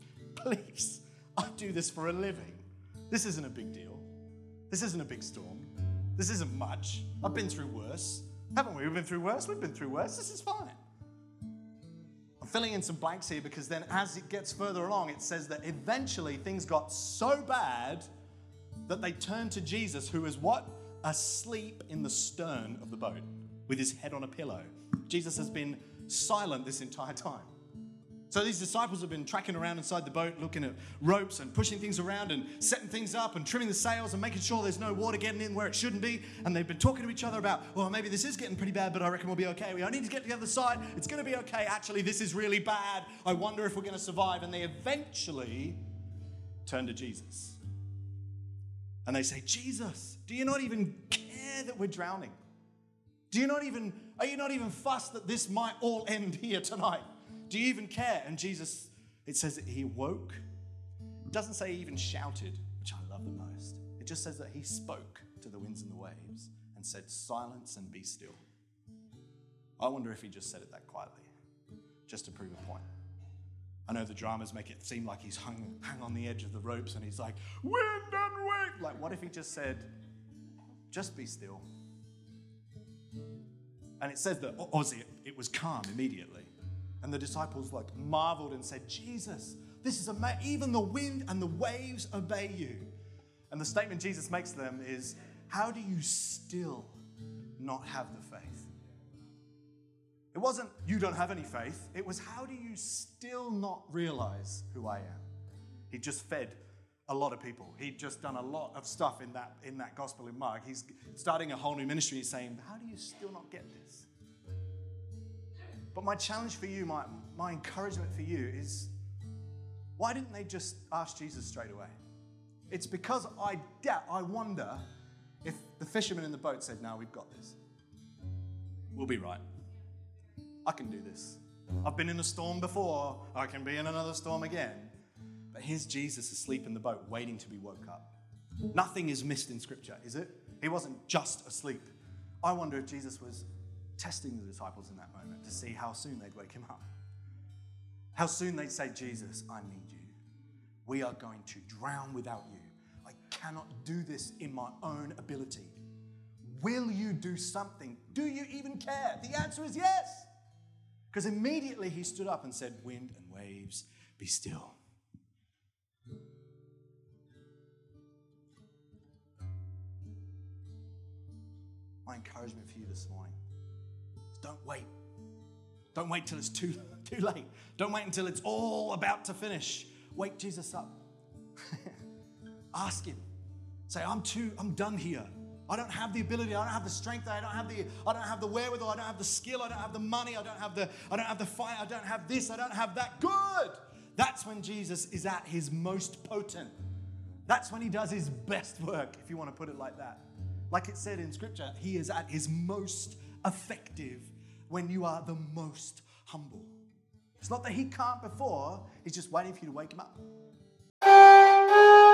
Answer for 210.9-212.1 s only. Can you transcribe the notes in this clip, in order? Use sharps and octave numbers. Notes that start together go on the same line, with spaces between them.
G4
G#4